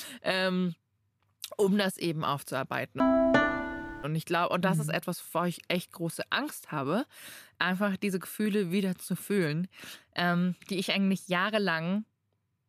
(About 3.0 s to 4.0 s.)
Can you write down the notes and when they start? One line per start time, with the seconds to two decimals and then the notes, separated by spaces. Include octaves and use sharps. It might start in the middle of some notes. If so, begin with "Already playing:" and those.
Already playing: C4 E4
3.34 D4